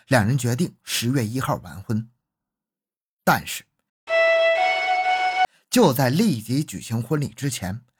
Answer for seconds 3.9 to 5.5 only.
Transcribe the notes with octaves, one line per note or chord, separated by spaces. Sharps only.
E5
F#5
F#5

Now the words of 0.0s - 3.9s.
两人决定十月一号完婚，但是。